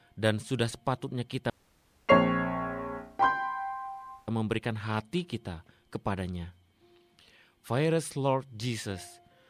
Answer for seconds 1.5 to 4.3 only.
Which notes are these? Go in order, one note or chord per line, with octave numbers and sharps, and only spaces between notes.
A#1 C4 C#5 C#6 C7 F7
G5 B5 C6 G6